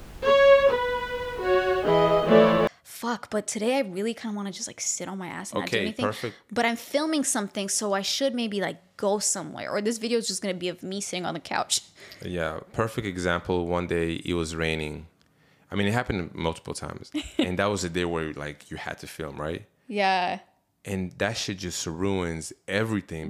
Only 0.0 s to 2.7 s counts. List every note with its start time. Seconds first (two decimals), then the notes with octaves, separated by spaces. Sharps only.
0.25 C#5
0.71 B4
1.40 F#4 C#5
1.85 E3 G#4 D#5
2.26 E3 F3 A3 C#5 D5